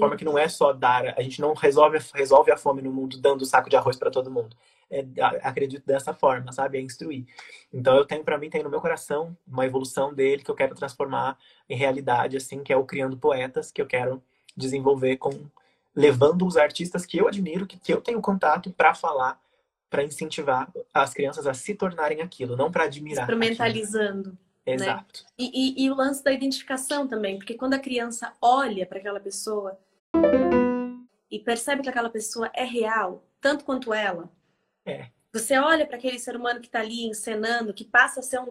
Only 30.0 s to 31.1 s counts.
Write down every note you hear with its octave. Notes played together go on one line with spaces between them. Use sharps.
E4
D5
C4
F4
B3